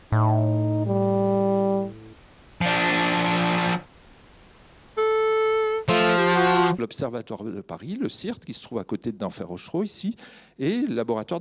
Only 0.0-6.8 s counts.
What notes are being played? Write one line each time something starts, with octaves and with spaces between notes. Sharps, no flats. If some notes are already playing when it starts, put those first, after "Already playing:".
A2 D#4
G3
F3 D4
A4
F3 A3
G4
F#4